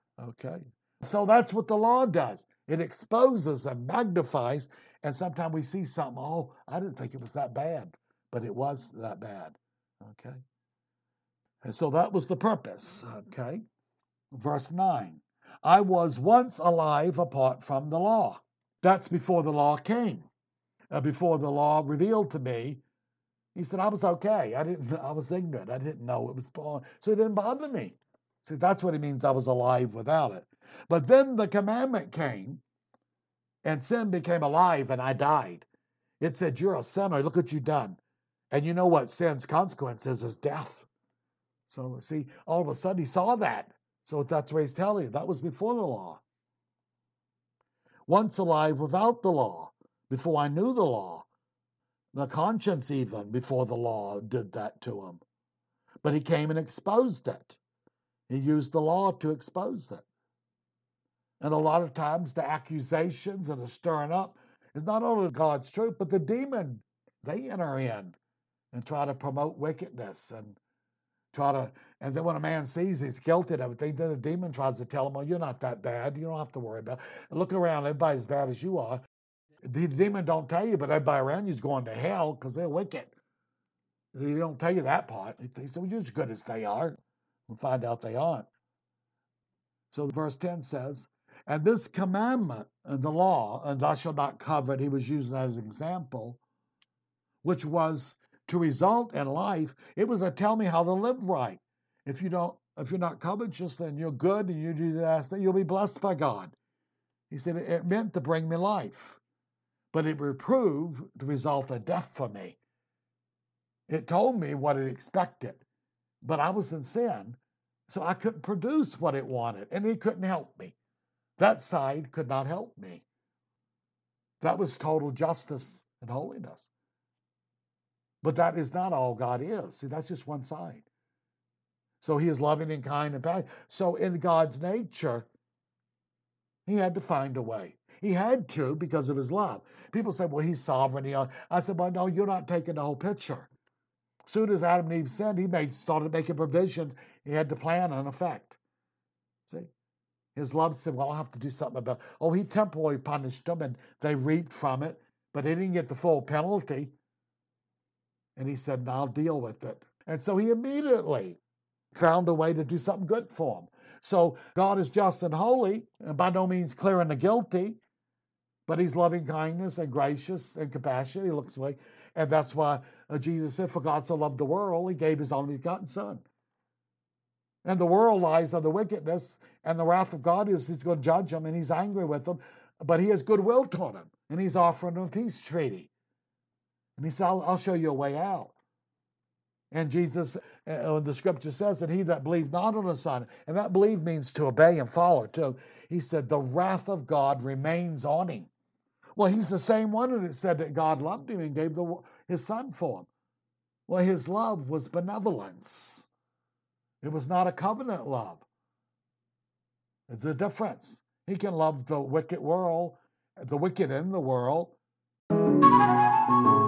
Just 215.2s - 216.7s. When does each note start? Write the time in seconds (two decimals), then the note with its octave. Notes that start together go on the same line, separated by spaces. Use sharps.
215.30 E3 G#3
215.47 D3 F#3
215.62 B2 C#6
215.71 B5
215.79 B2 G#5
215.88 F#5
215.96 G#5
216.12 A5
216.28 B2 C#6
216.44 A2 C#3 C#6